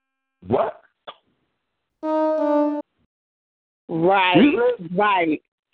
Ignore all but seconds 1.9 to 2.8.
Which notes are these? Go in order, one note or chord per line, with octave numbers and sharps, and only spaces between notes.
D#4
D4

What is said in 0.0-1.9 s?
What?